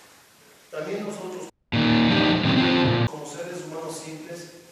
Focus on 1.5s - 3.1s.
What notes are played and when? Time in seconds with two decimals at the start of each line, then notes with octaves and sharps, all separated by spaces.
1.73 A#2 D#3
2.10 F3 G3 D4 D#4 G4
2.45 A#2 D3 D#3 F#3 C4 C#4
2.57 C4 F4
2.84 A#2 C#3